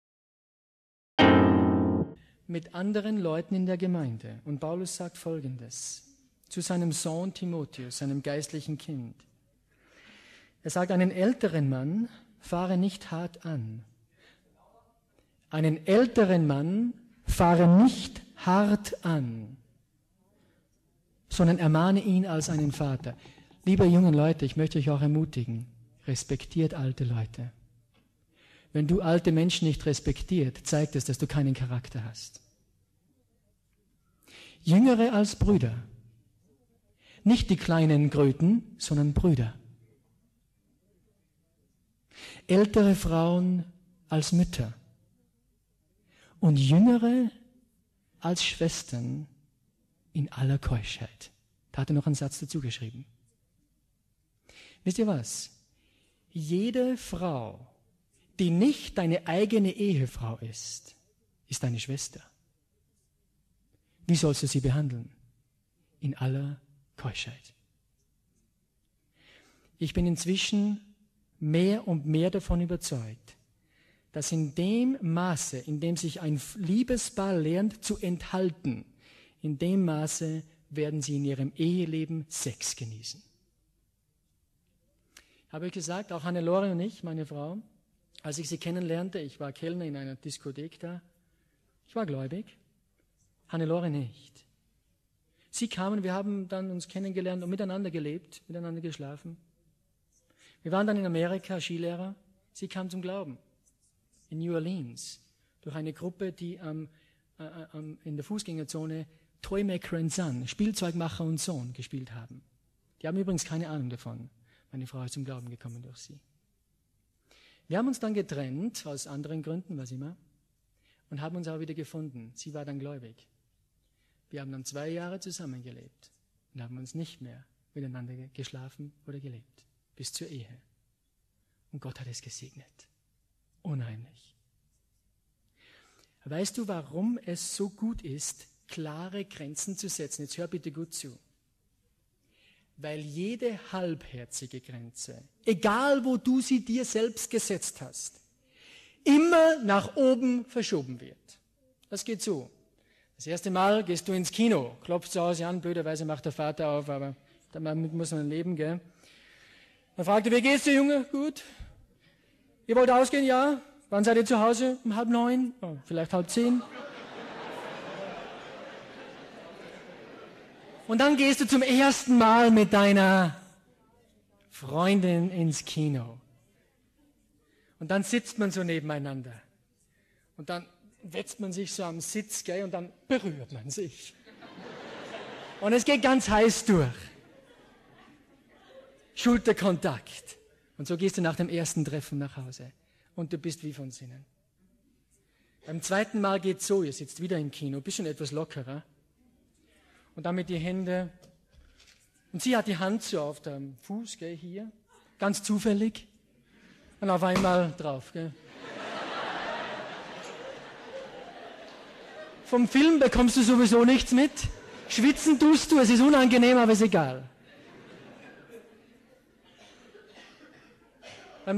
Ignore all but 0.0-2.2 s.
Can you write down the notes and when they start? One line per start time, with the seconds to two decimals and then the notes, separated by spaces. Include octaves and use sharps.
1.19 F#2 A2 C4 D#4 G5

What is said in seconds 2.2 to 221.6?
mit anderen Leuten in der Gemeinde. Und Paulus sagt Folgendes zu seinem Sohn Timotheus, seinem geistlichen Kind. Er sagt, einen älteren Mann fahre nicht hart an. Einen älteren Mann fahre nicht hart an, sondern ermahne ihn als einen Vater. Liebe jungen Leute, ich möchte euch auch ermutigen, respektiert alte Leute. Wenn du alte Menschen nicht respektiert, zeigt es, dass du keinen Charakter hast. Jüngere als Brüder nicht die kleinen Kröten, sondern Brüder. Ältere Frauen als Mütter und jüngere als Schwestern in aller Keuschheit. Da hat er noch einen Satz dazu geschrieben. Wisst ihr was? Jede Frau, die nicht deine eigene Ehefrau ist, ist deine Schwester. Wie sollst du sie behandeln? In aller Keuschheit. Ich bin inzwischen mehr und mehr davon überzeugt, dass in dem Maße, in dem sich ein Liebespaar lernt zu enthalten, in dem Maße werden sie in ihrem Eheleben Sex genießen. Habe ich gesagt, auch Hannelore und ich, meine Frau, als ich sie kennenlernte, ich war Kellner in einer Diskothek da, ich war gläubig, Hannelore nicht. Sie kamen, wir haben dann uns kennengelernt und miteinander gelebt, miteinander geschlafen. Wir waren dann in Amerika Skilehrer. Sie kam zum Glauben. In New Orleans. Durch eine Gruppe, die am, äh, äh, in der Fußgängerzone Toymaker and Son, Spielzeugmacher und Sohn gespielt haben. Die haben übrigens keine Ahnung davon. Meine Frau ist zum Glauben gekommen durch sie. Wir haben uns dann getrennt, aus anderen Gründen, was immer, und haben uns auch wieder gefunden. Sie war dann gläubig. Wir haben dann zwei Jahre zusammengelebt und haben uns nicht mehr miteinander geschlafen oder gelebt. Bis zur Ehe. Und Gott hat es gesegnet. Unheimlich. Weißt du, warum es so gut ist, klare Grenzen zu setzen? Jetzt hör bitte gut zu. Weil jede halbherzige Grenze, egal wo du sie dir selbst gesetzt hast, immer nach oben verschoben wird. Das geht so. Das erste Mal gehst du ins Kino, klopft zu Hause an, blöderweise macht der Vater auf, aber damit muss man leben, gell? Dann fragte, wie geht's dir, Junge? Gut. Ihr wollt ausgehen? Ja. Wann seid ihr zu Hause? Um halb neun? Oh, vielleicht halb zehn? Und dann gehst du zum ersten Mal mit deiner Freundin ins Kino. Und dann sitzt man so nebeneinander. Und dann wetzt man sich so am Sitz, gell, und dann berührt man sich. Und es geht ganz heiß durch. Schulterkontakt. Und so gehst du nach dem ersten Treffen nach Hause. Und du bist wie von Sinnen. Beim zweiten Mal geht's so, ihr sitzt wieder im Kino, bisschen etwas lockerer. Und damit die Hände. Und sie hat die Hand so auf dem Fuß, gell, hier. Ganz zufällig. Und auf einmal drauf, gell. Vom Film bekommst du sowieso nichts mit. Schwitzen tust du, es ist unangenehm, aber ist egal. Beim